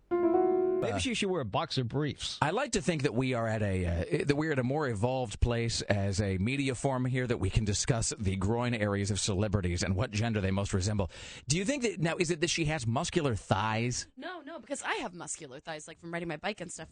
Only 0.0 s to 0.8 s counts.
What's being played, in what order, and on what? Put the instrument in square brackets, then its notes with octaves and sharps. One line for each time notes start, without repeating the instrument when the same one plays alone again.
[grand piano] F4
E4
F#4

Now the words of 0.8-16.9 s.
Uh, Maybe she should wear a boxer briefs. I like to think that we are at a uh, that we're at a more evolved place as a media form here that we can discuss the groin areas of celebrities and what gender they most resemble. Do you think that now is it that she has muscular thighs? No, no, because I have muscular thighs, like from riding my bike and stuff.